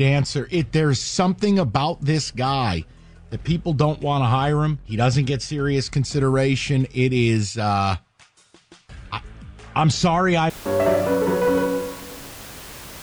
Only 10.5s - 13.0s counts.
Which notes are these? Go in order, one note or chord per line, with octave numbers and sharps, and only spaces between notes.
G2 C#5
E5
F#3 D5
C#4 B4
A4
F#3 B4
B4
C#4
B4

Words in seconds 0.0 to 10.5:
answer. It there's something about this guy that people don't want to hire him. He doesn't get serious consideration. It is uh I, I'm sorry I